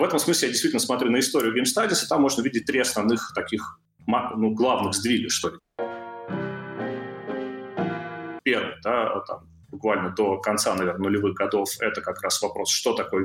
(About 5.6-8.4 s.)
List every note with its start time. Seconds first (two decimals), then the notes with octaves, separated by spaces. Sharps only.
5.79 A#3 F4 A#4 C#5
6.28 C3 E3 G3
6.77 A#2 G#3 C4 G4
7.28 G#3 C4 G4
7.77 E3 A#3 F4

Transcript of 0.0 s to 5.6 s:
И в этом смысле я действительно смотрю на историю Game Studies, и там можно видеть три основных таких ну, главных сдвига, что ли.